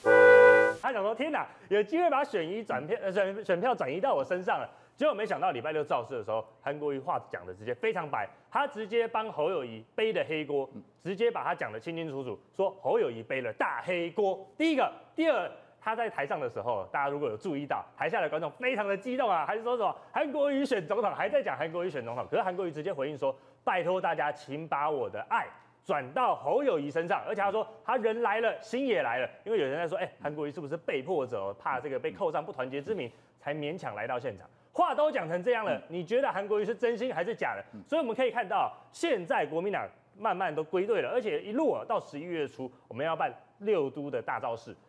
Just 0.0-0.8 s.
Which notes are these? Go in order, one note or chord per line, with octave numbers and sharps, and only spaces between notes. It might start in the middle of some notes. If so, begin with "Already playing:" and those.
A2 E3 G4 B4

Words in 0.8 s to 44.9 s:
他想说，天哪，有机会把选移转票，选选票转移到我身上了。结果没想到礼拜六造势的时候，韩国瑜话讲的直接非常白，他直接帮侯友宜背的黑锅，直接把他讲的清清楚楚，说侯友宜背了大黑锅。第一个，第二。他在台上的时候，大家如果有注意到，台下的观众非常的激动啊，还是说什么韩国瑜选总统，还在讲韩国瑜选总统。可是韩国瑜直接回应说：“拜托大家，请把我的爱转到侯友谊身上。”而且他说他人来了，心也来了。因为有人在说：“哎，韩国瑜是不是被迫者，怕这个被扣上不团结之名，才勉强来到现场？”话都讲成这样了，你觉得韩国瑜是真心还是假的？所以我们可以看到，现在国民党慢慢都归队了，而且一路啊到十一月初，我们要办六都的大造势。